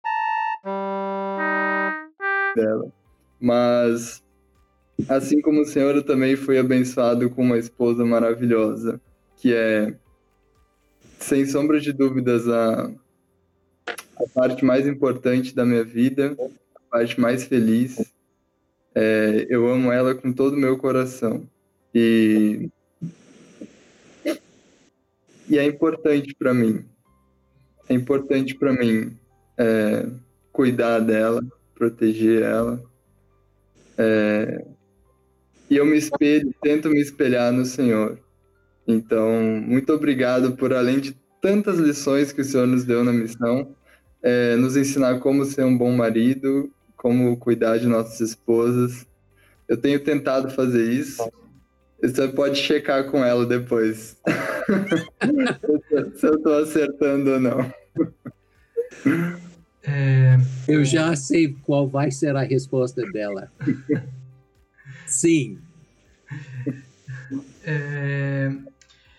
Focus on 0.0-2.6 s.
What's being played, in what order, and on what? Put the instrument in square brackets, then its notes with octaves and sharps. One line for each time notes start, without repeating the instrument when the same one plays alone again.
[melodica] A5 A#5
G3
[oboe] D#4
G4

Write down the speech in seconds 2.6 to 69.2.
dela. mas assim como o Senhor, eu também fui abençoado com uma esposa maravilhosa, que é, sem sombra de dúvidas, a, a parte mais importante da minha vida, a parte mais feliz. É, eu amo ela com todo o meu coração. E, e é importante para mim. É importante para mim é, cuidar dela, proteger ela. É, e eu me espelho, tento me espelhar no Senhor. Então, muito obrigado por, além de tantas lições que o Senhor nos deu na missão, é, nos ensinar como ser um bom marido, como cuidar de nossas esposas. Eu tenho tentado fazer isso. Você pode checar com ela depois. se eu estou acertando ou não. É... Eu já sei qual vai ser a resposta dela. Sim. É,